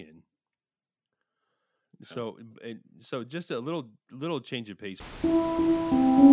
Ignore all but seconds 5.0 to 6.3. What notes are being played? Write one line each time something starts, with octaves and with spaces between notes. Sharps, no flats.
E4
E4
C4
C#4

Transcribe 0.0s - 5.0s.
in. So, and so just a little little change of pace